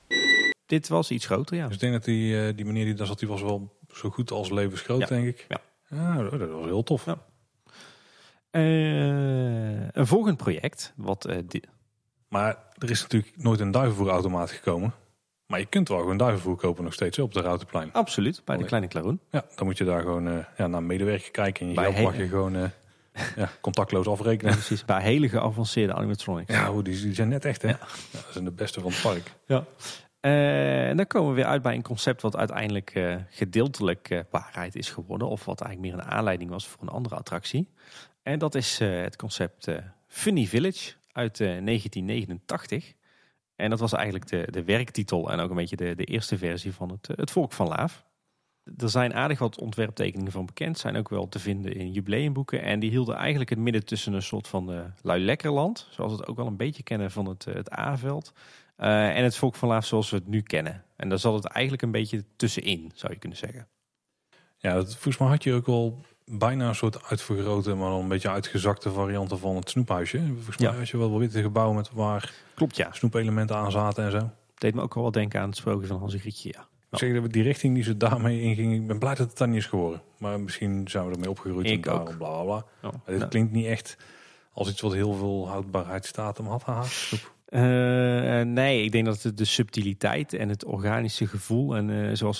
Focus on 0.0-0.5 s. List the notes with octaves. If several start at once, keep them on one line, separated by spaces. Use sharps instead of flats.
B6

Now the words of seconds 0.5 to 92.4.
Dit was iets groter, ja. Dus ik denk dat die, die meneer die daar zat, die was wel zo goed als levensgroot, Ja. denk ik. Ja. Ja, dat was heel tof. Ja. Eh, een volgend project, wat di- Maar er is natuurlijk nooit een duivenvoerautomaat gekomen. Maar je kunt wel gewoon duivenvoer kopen nog steeds op de Routenplein. absoluut bij de. Kleine Klaroen. Ja, dan moet je daar gewoon eh, ja, naar een medewerker kijken. En je geld mag je gewoon ja, contactloos afrekenen. Precies, bij hele geavanceerde animatronics. Ja, hoe, die, die zijn net echt hè. Ja. dat zijn de beste van het park. Ja. En dan komen we weer uit bij een concept wat uiteindelijk gedeeltelijk waarheid is geworden. Of wat eigenlijk meer een aanleiding was voor een andere attractie. En dat is het concept Funny Village uit 1989. En dat was eigenlijk de, de werktitel en ook een beetje de, de eerste versie van het, het Volk van Laaf. Er zijn aardig wat ontwerptekeningen van bekend, zijn ook wel te vinden in jubileumboeken. En die hielden eigenlijk het midden tussen een soort van uh, lui lekkerland, zoals we het ook wel een beetje kennen van het, het A-veld. Uh, en het Volk van Laaf zoals we het nu kennen. En daar zat het eigenlijk een beetje tussenin, zou je kunnen zeggen. Ja, dat, volgens mij had je ook wel bijna een soort uitvergrote, maar dan een beetje uitgezakte varianten van het snoephuisje. Volgens mij ja. had je wel wel witte gebouw met waar Klopt, ja. snoepelementen aan zaten en zo. Deed me ook wel denken aan het sprookje van Hans Grietje, ja. Ik zeg dat we die richting die ze daarmee ingingen, ik ben blij dat het dan niet is geworden. Maar misschien zijn we ermee opgegroeid ik en ook. bla bla bla. Oh, maar dit klinkt niet echt als iets wat heel veel houdbaarheidsdatum had gehaald. Uh, nee, ik denk dat het de subtiliteit en het organische gevoel, en uh, zoals